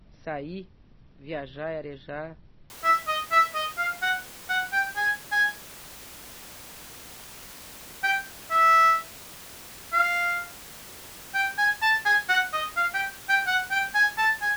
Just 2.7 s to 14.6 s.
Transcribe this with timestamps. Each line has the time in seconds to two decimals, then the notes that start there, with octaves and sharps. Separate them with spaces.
2.84 E5
3.07 D#5
3.31 E5
3.54 D#5
3.78 F5
4.02 F#5
4.49 F#5
4.73 G5
4.96 G#5
5.32 G#5
8.03 G5
8.51 E5
9.93 F5
11.34 G5
11.58 G#5
11.82 A5
12.05 G#5
12.29 F#5
12.53 D#5
12.77 F5
12.94 G5
13.29 G5
13.47 F#5
13.71 G5
13.95 G#5
14.18 A5
14.42 G#5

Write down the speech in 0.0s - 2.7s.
sair, viajar, arejar